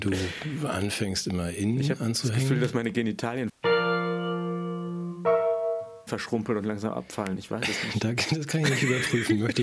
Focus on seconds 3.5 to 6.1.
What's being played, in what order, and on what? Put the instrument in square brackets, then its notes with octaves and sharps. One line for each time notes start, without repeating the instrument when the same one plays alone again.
[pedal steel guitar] F3 D5 F5 [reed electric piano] A#4
[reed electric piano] A#4 E5 C#6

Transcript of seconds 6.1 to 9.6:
verschrumpeln und langsam abfallen. Ich weiß es nicht. das kann ich nicht überprüfen, möchte